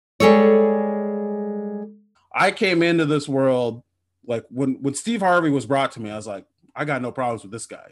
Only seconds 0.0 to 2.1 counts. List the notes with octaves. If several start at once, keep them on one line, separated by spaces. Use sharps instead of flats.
G3 G#3 G#4 A4 C#5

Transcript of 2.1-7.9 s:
I came into this world like when when Steve Harvey was brought to me, I was like, I got no problems with this guy.